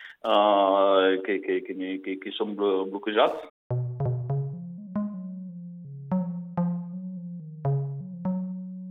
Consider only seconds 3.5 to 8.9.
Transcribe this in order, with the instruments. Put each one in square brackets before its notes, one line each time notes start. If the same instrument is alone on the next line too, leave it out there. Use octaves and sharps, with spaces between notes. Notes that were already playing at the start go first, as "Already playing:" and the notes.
[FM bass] B2
C#3
B2
C#3
F3
G#3
F#3
G#3
F#3
F3
C#3
F#3
F3
F3
F#3
F3
D#3
C#3
F#3
F3
F#3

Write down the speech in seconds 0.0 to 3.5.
uh, que, que, que, que són